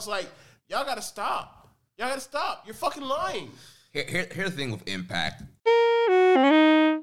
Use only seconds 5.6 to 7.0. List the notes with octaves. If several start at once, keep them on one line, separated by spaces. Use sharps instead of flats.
A#4
F#4
C4
C#4
D#4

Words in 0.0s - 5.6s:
Like, y'all gotta stop. Y'all gotta stop. You're fucking lying. Here, here, here's the thing with Impact.